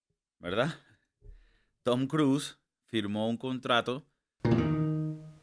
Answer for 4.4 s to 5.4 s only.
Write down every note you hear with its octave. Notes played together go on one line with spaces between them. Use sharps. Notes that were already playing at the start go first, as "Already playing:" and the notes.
A#2
E2
D#3